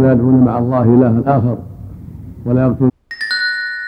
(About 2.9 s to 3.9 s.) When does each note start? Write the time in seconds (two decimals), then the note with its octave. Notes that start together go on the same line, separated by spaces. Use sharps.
3.11 A#6
3.21 A6
3.31 F#6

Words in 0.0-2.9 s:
لا يدعون مع الله إلها آخر ولا يقتلون